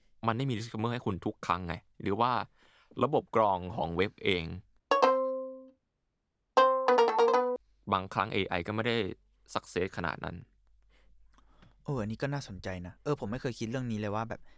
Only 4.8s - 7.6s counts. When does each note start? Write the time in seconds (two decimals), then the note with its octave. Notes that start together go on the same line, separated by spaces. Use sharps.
4.91 C#5
5.02 C4 C5
6.57 C4 C5
6.88 B3 B4
6.98 A#3 A#4
7.08 A3 A4
7.19 A#3 A#4
7.28 C5
7.34 B3 B4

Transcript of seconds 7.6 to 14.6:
บางครั้ง AI ก็ไม่ได้ success ขนาดนั้น เอออันนี้ก็น่าสนใจนะ เออ ผมไม่เคยคิดเรื่องนี้เลยว่าแบบ